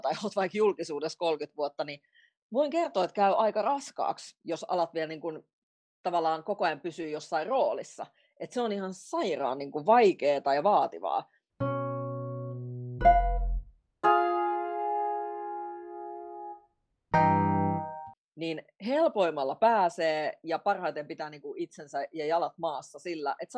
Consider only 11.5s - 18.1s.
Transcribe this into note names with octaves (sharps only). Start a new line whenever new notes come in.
B2 C#4
F1 B4 F5
F4 G#4 F5
G2 E3 D#5 G5 A#5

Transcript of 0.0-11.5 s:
tai olet vaikka julkisuudessa 30 vuotta, niin voin kertoa, että käy aika raskaaksi, jos alat vielä niin kuin, tavallaan koko ajan pysyä jossain roolissa. Että se on ihan sairaan niin vaikeaa ja vaativaa.